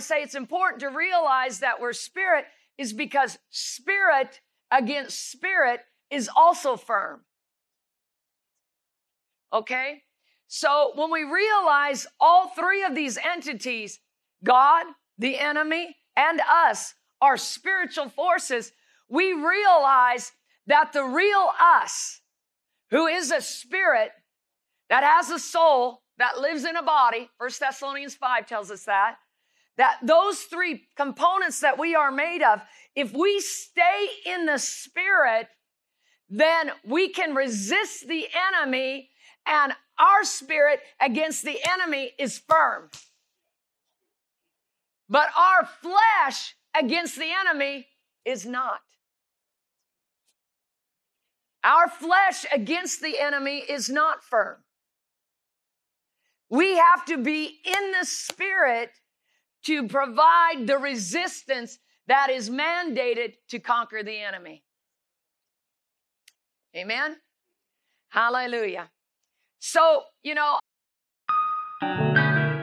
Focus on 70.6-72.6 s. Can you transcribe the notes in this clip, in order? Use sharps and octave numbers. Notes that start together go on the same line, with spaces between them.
D#6
F#3 D4 G5
B2 D3 A3
B3 C#4 G6
E4 A#4 E5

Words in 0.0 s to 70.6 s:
say it's important to realize that we're spirit is because spirit against spirit is also firm. Okay? So when we realize all three of these entities, God, the enemy, and us our spiritual forces, we realize that the real us, who is a spirit that has a soul that lives in a body, First Thessalonians 5 tells us that, that those three components that we are made of, if we stay in the spirit, then we can resist the enemy and our spirit against the enemy is firm. But our flesh against the enemy is not. Our flesh against the enemy is not firm. We have to be in the spirit to provide the resistance that is mandated to conquer the enemy. Amen. Hallelujah. So, you know,